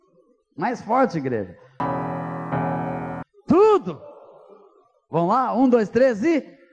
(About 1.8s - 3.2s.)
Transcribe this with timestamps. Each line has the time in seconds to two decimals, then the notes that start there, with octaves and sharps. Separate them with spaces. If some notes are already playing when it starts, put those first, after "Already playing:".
Already playing: E1 E2 C#3 B5
2.52 E1 E2 C#3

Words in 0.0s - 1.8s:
Mais forte, igreja.